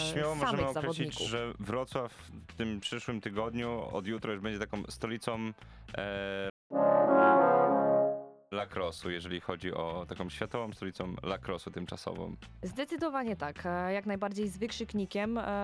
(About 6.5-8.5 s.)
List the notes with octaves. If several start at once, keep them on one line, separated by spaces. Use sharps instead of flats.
C#3 F3 G#3 D4
A2 F#3 C#4 F4
C#3 F3 B3
C#3 F3 G#3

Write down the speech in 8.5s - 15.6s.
lacrossu, jeżeli chodzi o taką światową stolicą lacrossu tymczasową. Zdecydowanie tak, jak najbardziej z wykrzyknikiem,